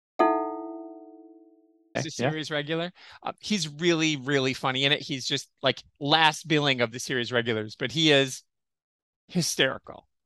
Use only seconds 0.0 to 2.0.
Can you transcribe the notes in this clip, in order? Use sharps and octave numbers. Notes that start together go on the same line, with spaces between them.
D#4 E4 A4 E5 F#5